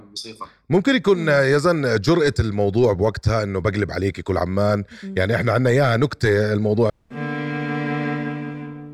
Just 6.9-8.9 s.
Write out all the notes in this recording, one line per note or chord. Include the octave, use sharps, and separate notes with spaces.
D3 A#3 B3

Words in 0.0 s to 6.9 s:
الموسيقى. ممكن يكون آه، يزن جرأة الموضوع بوقتها إنه بقلب عليك كل عمان. يعني إحنا عندنا إياها نكتة الموضوع